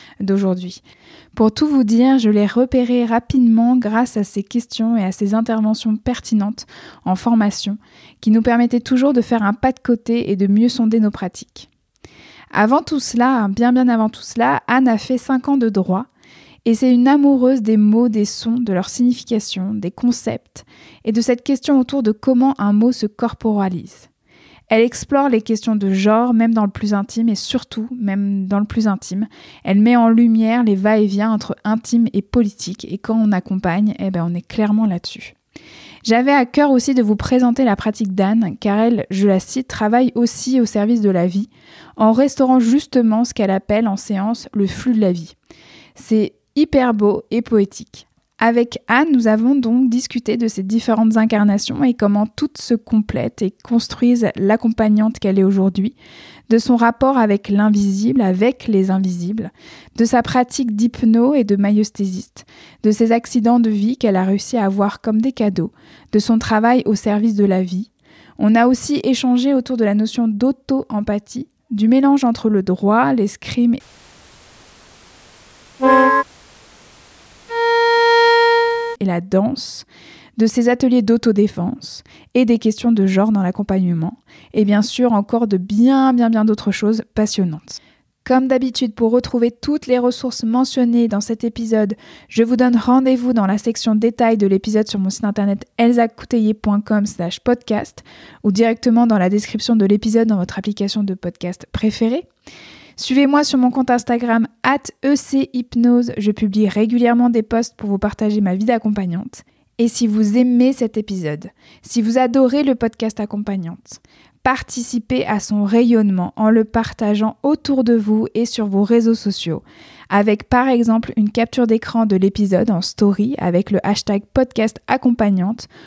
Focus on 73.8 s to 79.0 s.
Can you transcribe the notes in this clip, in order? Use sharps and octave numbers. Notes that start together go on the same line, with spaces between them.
C4 C#4 A4 C6
A#4